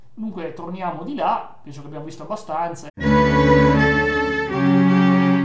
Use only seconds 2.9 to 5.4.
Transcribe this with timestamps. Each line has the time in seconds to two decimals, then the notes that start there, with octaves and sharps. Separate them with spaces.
3.02 D2 D3 A3 C#4 B4
3.77 A4
4.50 C#3 F#3 C#4 G4
4.88 G4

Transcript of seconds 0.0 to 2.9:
Dunque torniamo di là, penso che abbiamo visto abbastanza.